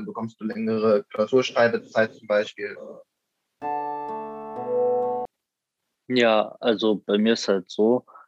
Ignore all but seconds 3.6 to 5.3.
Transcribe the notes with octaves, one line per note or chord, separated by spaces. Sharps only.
D3 A5
A3
B2
A3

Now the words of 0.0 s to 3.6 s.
Bekommst du längere Klausurschreibezeit zum Beispiel?